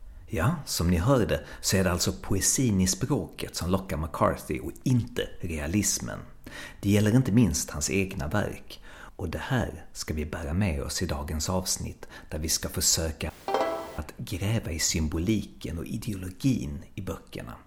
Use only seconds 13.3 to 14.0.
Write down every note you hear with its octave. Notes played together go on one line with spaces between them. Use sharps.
G4
C5
E4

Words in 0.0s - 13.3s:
Ja, som ni hörde så är det alltså poesin i språket som lockar McCarthy och inte realismen. Det gäller inte minst hans egna verk. Och det här ska vi bära med oss i dagens avsnitt där vi ska försöka